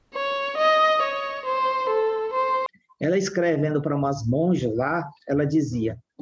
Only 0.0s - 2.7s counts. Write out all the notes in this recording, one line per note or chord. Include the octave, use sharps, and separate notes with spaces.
C#5
D#5
C#5
C5
A4
C5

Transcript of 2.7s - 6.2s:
Ela escrevendo para umas monjas lá, ela dizia: